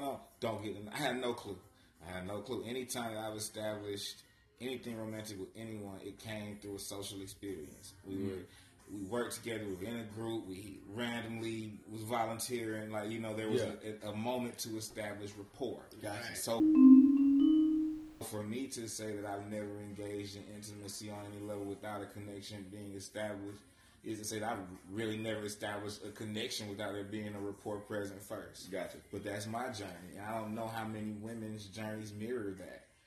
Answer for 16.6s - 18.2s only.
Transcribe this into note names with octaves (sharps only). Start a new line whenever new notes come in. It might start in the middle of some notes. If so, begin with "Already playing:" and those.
Already playing: D#4
C4
C#4
C#4
D#4